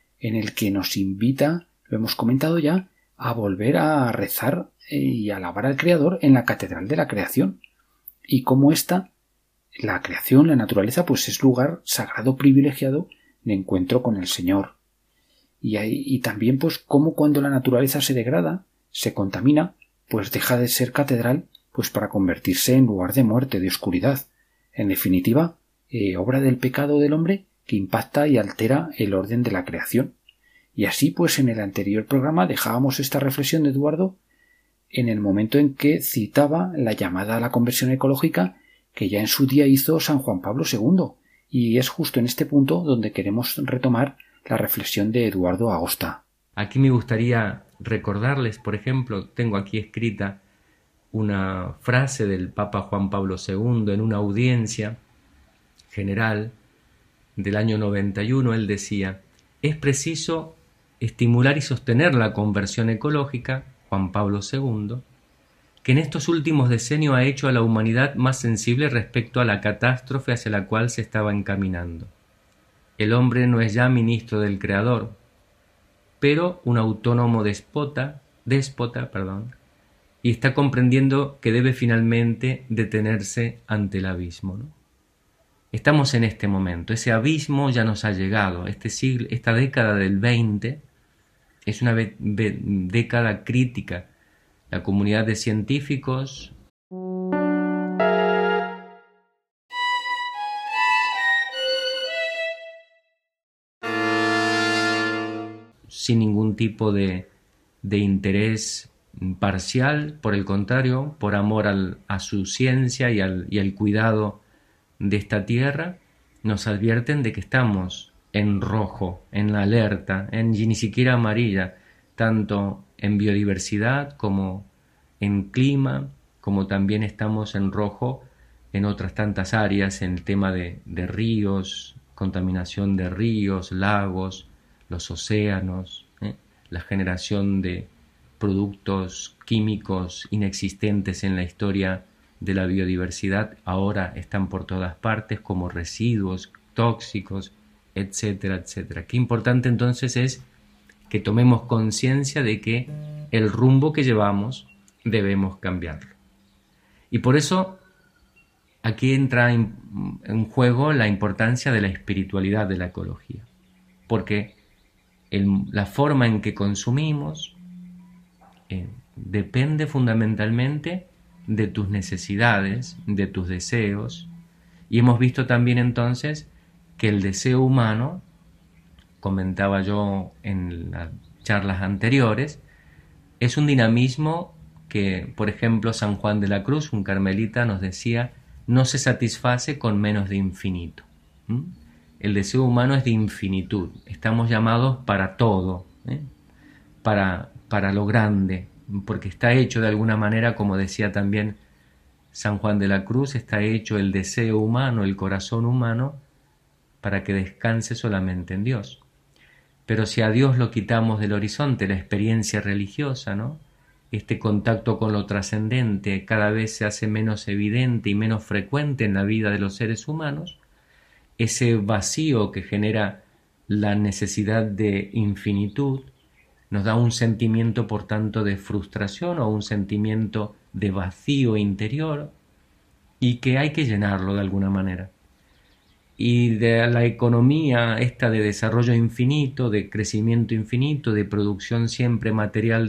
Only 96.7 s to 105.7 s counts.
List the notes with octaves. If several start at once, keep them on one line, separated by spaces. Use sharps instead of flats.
F#3
D4
G#4 A#4 E5 F5
B5
G#5
A5 B5
G5 A#6
C5 F#6
E5
A2 A#3 F4